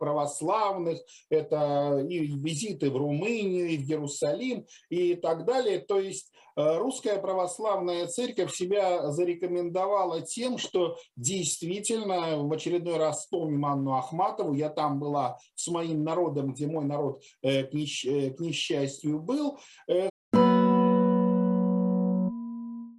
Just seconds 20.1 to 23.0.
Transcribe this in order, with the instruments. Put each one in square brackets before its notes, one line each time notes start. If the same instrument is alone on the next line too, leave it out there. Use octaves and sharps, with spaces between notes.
[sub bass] F#3 [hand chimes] A#3 B5 [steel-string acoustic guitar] B3 F#4 B4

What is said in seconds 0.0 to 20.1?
православных, это и визиты в Румынию, и в Иерусалим, и так далее. То есть русская православная церковь себя зарекомендовала тем, что действительно, в очередной раз вспомним Анну Ахматову, я там была с моим народом, где мой народ э, к, несч- э, к несчастью был, э,